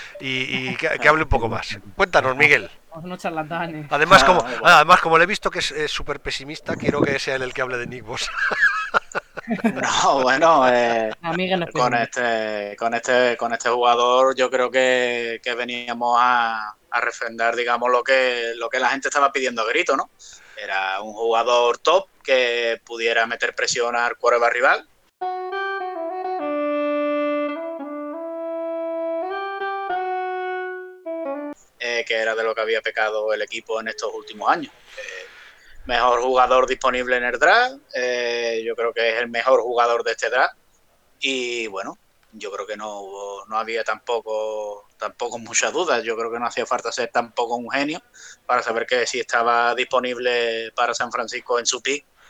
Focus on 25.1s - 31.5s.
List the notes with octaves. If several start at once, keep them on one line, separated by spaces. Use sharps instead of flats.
F#4
G4
F#4
E4
F#4
F#4
D4
D4
E4
C#4
D4
E4
F#4
G4
G4
F#4
E4
C#4
D4